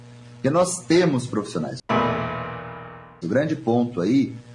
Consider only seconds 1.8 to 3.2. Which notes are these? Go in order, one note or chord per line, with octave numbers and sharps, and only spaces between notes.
B1 E2 A#2 A3 B5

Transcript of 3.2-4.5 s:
O grande ponto aí